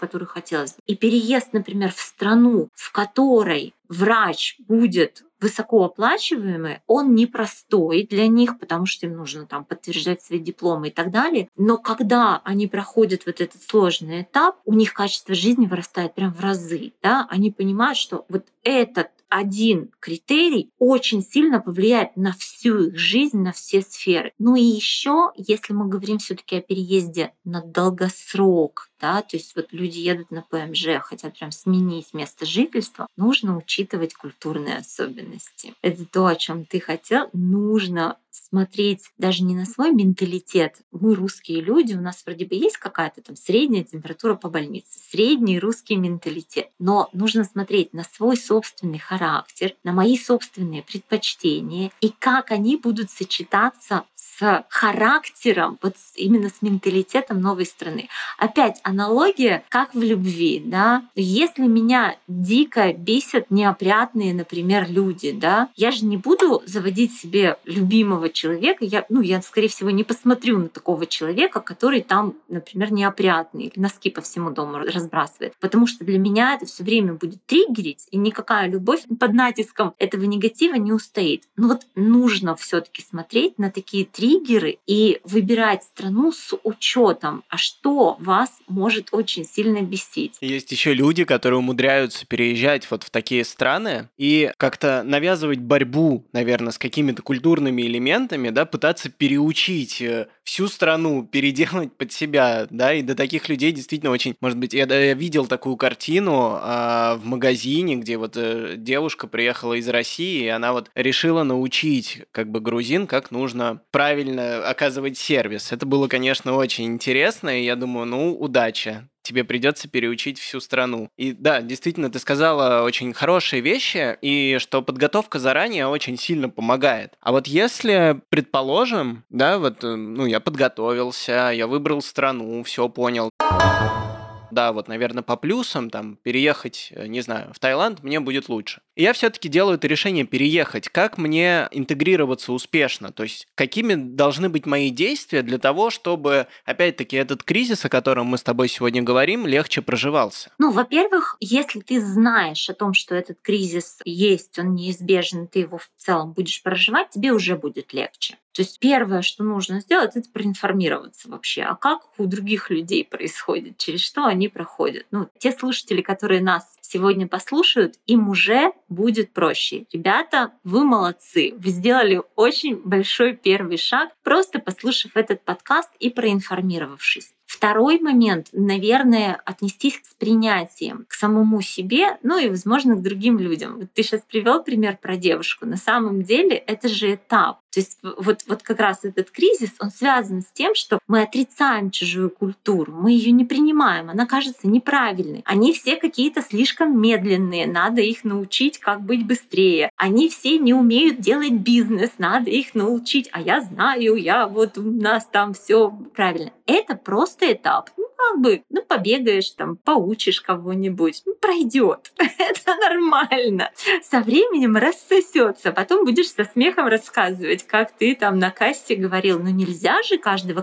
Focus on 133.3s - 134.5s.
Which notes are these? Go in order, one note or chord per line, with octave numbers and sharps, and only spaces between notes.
D#4
F#2
G2 E4
A2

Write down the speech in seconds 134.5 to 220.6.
да, вот, наверное, по плюсам, там, переехать, э, не знаю, в Таиланд мне будет лучше. И я все-таки делаю это решение переехать. Как мне интегрироваться успешно? То есть, какими должны быть мои действия для того, чтобы, опять-таки, этот кризис, о котором мы с тобой сегодня говорим, легче проживался? Ну, во-первых, если ты знаешь о том, что этот кризис есть, он неизбежен, ты его в целом будешь проживать, тебе уже будет легче. То есть первое, что нужно сделать, это проинформироваться вообще, а как у других людей происходит, через что они проходят. Ну, те слушатели, которые нас сегодня послушают, им уже будет проще. Ребята, вы молодцы. Вы сделали очень большой первый шаг, просто послушав этот подкаст и проинформировавшись. Второй момент, наверное, отнестись с принятием к самому себе, ну и, возможно, к другим людям. Вот ты сейчас привел пример про девушку. На самом деле это же этап. То есть вот, вот как раз этот кризис, он связан с тем, что мы отрицаем чужую культуру, мы ее не принимаем, она кажется неправильной. Они все какие-то слишком медленные, надо их научить, как быть быстрее. Они все не умеют делать бизнес, надо их научить. А я знаю, я вот у нас там все правильно. Это просто этап. Ну, как бы, ну, побегаешь там, поучишь кого-нибудь, ну, пройдет. Это нормально. Со временем рассосется. Потом будешь со смехом рассказывать, как ты там на кассе говорил, ну нельзя же каждого